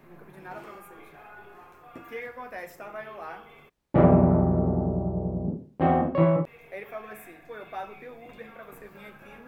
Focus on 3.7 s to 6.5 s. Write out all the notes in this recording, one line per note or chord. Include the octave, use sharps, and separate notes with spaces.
B1 F2 B2 E3 G3 D5
E2 C4 F#4
E3 C#5